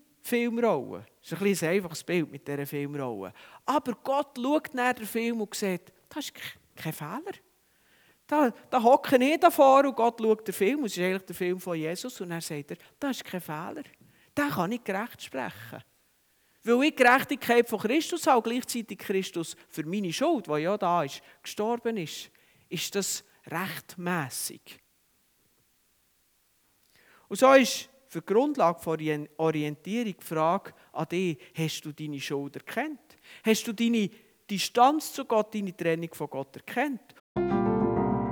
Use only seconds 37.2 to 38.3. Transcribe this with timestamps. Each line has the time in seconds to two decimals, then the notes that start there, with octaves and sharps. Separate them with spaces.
37.36 C2 F4
37.50 A#2 G3 G4
37.66 C2 A4
37.81 A#2 G3 F4
37.96 C2
38.11 A#2 G3